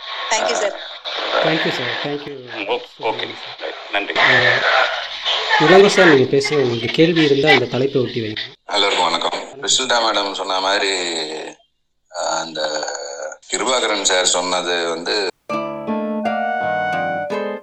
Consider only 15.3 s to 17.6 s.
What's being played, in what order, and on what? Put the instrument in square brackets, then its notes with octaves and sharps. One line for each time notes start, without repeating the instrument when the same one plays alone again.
[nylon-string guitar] D2 [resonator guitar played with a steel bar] E4 D5
[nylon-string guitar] A3 A#3 D4 [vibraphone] D#5
[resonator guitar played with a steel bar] A#3 F5 [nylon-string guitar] D5 [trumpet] F#5
[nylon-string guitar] G2 D#3
[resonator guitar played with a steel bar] F2 [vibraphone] D5
[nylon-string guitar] G#3 [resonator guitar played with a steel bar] B3 A4 C5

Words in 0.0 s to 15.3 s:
thank you sir thank you sir thank you okay. நன்றி. இளங்கோ சார் நீங்கள் பேசுங்க உங்களுக்கு கேள்வி இருந்தால் இந்த தலைப்பை ஒட்டி வைங்க. எல்லோருக்கும் வணக்கம். பிரிஸ்டா மேடம் சொன்ன மாதிரி அந்த கிருபாகரன் சார் சொன்னது வந்து